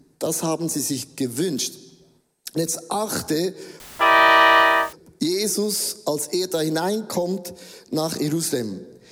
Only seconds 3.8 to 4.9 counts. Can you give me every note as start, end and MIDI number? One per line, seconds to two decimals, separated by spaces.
4.00 4.84 64
4.00 4.84 67
4.00 4.84 70
4.00 4.84 74
4.00 4.84 75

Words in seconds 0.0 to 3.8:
das haben sie sich gewünscht. Jetzt achte